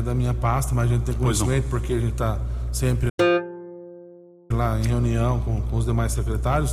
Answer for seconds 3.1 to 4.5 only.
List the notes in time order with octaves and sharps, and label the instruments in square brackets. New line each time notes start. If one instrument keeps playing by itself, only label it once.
[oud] F3